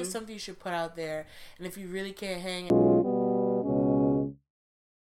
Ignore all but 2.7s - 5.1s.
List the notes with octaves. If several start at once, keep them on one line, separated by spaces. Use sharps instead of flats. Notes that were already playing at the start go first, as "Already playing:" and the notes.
Already playing: B1 B2 G#3 C#4 F4
B2 G3 B3
C#2 B2 G#3 C#4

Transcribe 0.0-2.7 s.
it's something you should put out there. And if you really can't hang